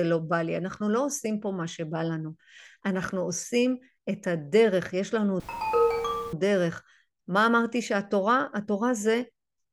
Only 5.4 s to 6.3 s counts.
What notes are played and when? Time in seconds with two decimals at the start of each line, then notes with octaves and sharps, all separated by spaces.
5.49 A#5
5.61 A5
5.73 A#4
5.90 G#5
6.04 D6